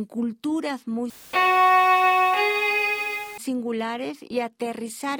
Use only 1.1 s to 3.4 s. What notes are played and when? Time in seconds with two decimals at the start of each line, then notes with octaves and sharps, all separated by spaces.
1.33 F#4
2.35 G#4